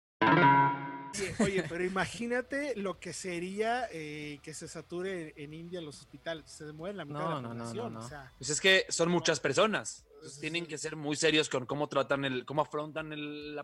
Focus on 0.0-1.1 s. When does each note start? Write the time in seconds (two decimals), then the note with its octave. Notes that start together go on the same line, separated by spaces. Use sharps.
0.21 A2
0.27 F#2
0.32 E3
0.37 F3
0.42 C#3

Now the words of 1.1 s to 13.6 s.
Oye, oye, pero imagínate lo que sería eh, que se sature en India los hospitales. Se muere la mitad No, de la no, no, población. no, no. O sea, Pues es que son muchas personas. Entonces, Sí, tienen que ser muy serios con cómo tratan el, cómo afrontan el- la